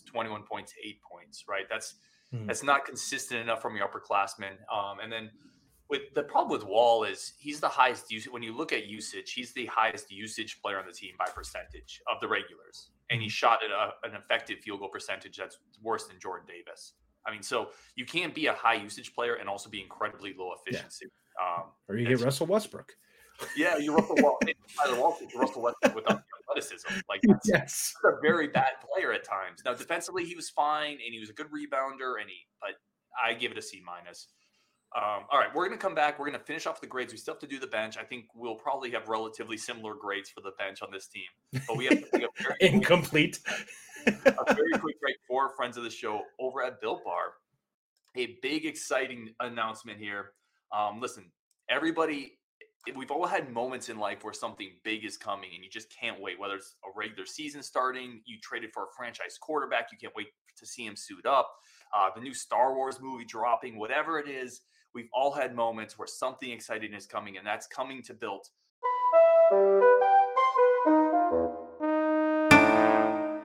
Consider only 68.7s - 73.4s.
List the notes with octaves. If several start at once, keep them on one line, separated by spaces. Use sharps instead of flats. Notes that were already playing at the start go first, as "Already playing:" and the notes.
B5
E5
G3
B4
G5
C6
B4
D#4
F4
E2
D#4
A2 D4